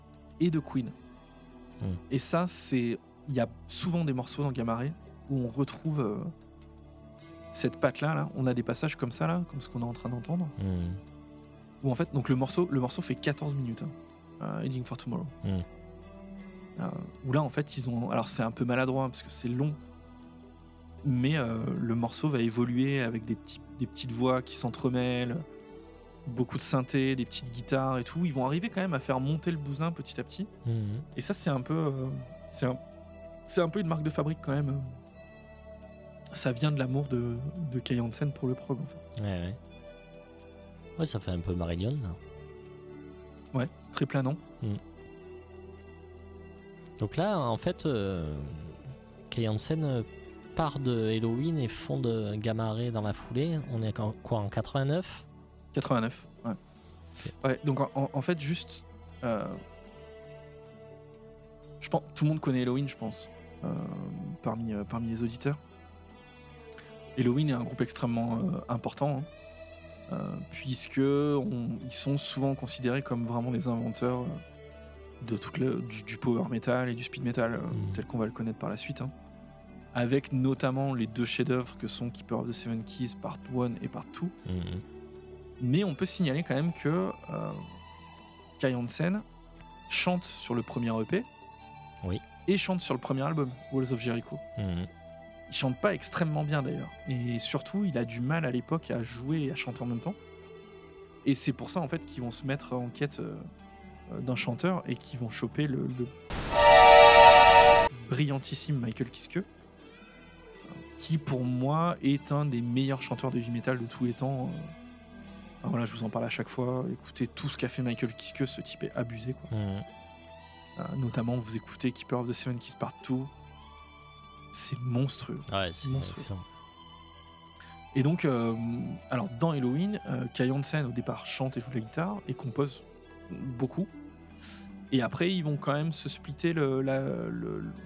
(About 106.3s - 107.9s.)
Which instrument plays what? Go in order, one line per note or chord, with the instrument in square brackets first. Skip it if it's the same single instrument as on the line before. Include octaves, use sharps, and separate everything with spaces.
[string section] A#4 D5 E5 F#5 G#5 A#5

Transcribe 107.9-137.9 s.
brillantissime Michael Kiske, qui pour moi est un des meilleurs chanteurs de heavy metal de tous les temps. euh. Ah, voilà, je vous en parle à chaque fois. Écoutez tout ce qu'a fait Michael Kiske, ce type est abusé quoi. Euh, notamment, vous écoutez Keeper of the Seven Keys Part 2. C'est monstrueux. Ouais, c'est Monstrueux. excellent. Et donc, euh, alors dans Halloween, euh, Kai Hansen au départ chante et joue de la guitare et compose beaucoup. Et après, ils vont quand même se splitter le- la, le-